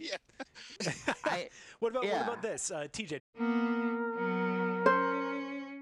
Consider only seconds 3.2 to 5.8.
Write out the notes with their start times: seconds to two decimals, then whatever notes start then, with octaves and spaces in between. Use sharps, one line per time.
3.37 A#3 B3 A#4
4.14 F#3 B3
4.86 C#4 C5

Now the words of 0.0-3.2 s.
Yeah. I, what about what about this, uh, TJ?